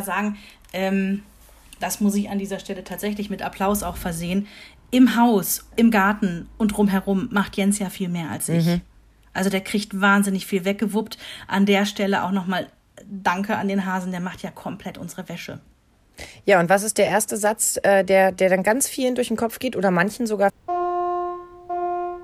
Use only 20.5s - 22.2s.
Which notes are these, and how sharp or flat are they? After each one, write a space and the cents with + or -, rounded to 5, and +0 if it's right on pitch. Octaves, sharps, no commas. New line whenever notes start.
F4 +20
F4 +15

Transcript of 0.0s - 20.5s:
sagen, ähm, das muss ich an dieser Stelle tatsächlich mit Applaus auch versehen. Im Haus, im Garten und drumherum macht Jens ja viel mehr als ich. Mhm. Also der kriegt wahnsinnig viel weggewuppt. An der Stelle auch nochmal Danke an den Hasen, der macht ja komplett unsere Wäsche. Ja, und was ist der erste Satz, äh, der, der dann ganz vielen durch den Kopf geht oder manchen sogar